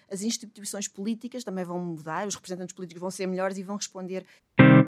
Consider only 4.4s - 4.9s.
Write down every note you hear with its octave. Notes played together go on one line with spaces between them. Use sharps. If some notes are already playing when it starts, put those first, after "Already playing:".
C3 D#3 G3 C4